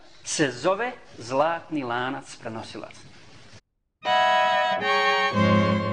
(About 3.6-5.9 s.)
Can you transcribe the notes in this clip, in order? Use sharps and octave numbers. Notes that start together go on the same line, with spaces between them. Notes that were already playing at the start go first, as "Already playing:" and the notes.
D#5 E5 F#5 B5 G#6
G#4 C#5 G5 A#5 C#6
F2 G#2 G#3 C5 C#5 C6